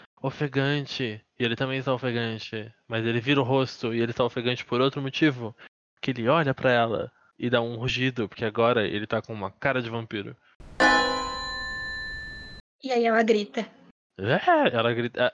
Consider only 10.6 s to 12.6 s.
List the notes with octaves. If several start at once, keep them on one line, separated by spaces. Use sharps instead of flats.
C4 B4 G#5 A6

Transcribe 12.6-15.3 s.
E aí ela grita. É, ela grita.